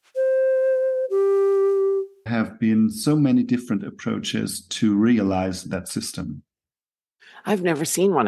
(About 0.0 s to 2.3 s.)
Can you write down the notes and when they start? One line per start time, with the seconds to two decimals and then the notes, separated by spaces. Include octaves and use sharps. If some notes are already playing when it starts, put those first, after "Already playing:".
0.16 C5
1.10 G4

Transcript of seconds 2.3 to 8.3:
have been so many different approaches to realize that system. I've never seen one